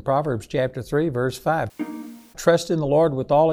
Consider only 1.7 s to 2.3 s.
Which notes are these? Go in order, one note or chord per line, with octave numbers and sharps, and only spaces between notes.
A#3 D#4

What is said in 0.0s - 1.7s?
Proverbs chapter 3 verse 5,